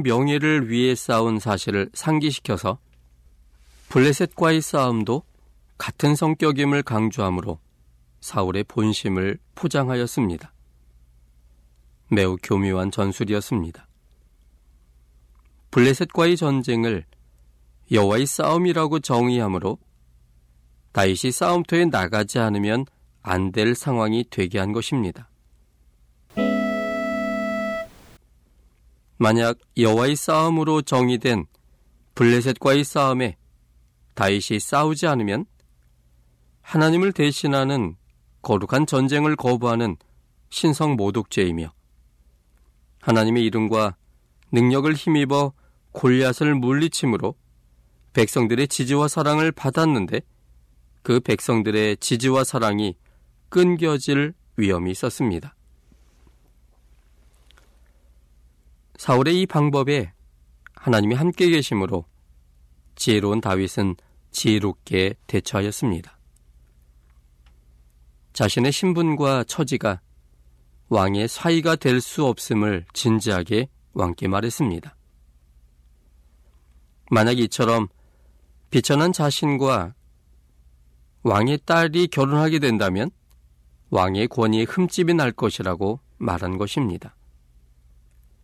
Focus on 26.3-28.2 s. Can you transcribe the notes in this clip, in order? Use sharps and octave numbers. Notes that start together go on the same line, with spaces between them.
G#3 B3 C#4 E5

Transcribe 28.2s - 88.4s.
만약 여호와의 싸움으로 정의된 블레셋과의 싸움에 다윗이 싸우지 않으면 하나님을 대신하는 거룩한 전쟁을 거부하는 신성 모독죄이며 하나님의 이름과 능력을 힘입어 골리앗을 물리침으로 백성들의 지지와 사랑을 받았는데 그 백성들의 지지와 사랑이 끊겨질 위험이 있었습니다. 사울의 이 방법에 하나님이 함께 계심으로 지혜로운 다윗은 지혜롭게 대처하였습니다. 자신의 신분과 처지가 왕의 사이가 될수 없음을 진지하게 왕께 말했습니다. 만약 이처럼 비천한 자신과 왕의 딸이 결혼하게 된다면 왕의 권위에 흠집이 날 것이라고 말한 것입니다.